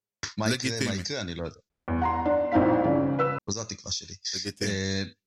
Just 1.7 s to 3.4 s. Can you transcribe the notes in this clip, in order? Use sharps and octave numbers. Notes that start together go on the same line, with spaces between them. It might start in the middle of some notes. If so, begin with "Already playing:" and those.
E2
F#5 A#5 C6
D4
A#1 C4 D#4 E4 F5 B6
C#3 D5
B4 E6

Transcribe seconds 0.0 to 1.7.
מה יקרה. מה יקרה, אני לא יודע.